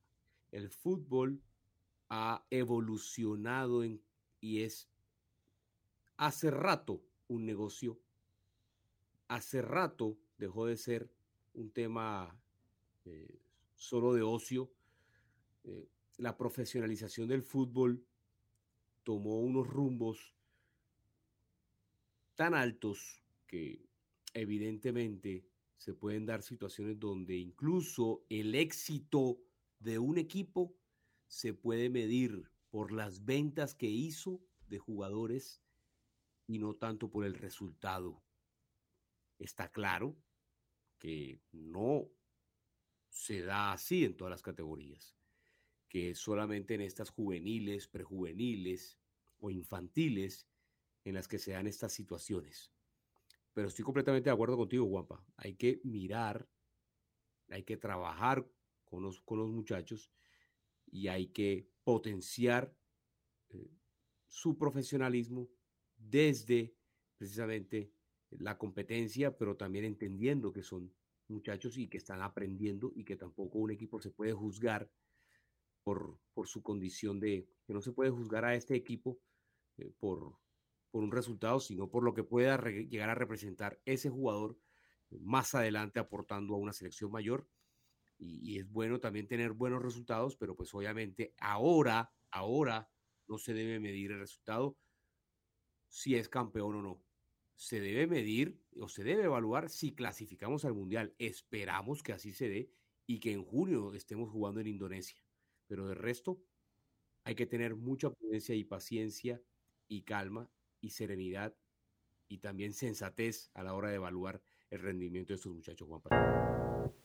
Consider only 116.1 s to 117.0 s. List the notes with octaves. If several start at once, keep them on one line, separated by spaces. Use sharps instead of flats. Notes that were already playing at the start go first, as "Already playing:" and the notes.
A#1 E2 C#3 A#3 A#5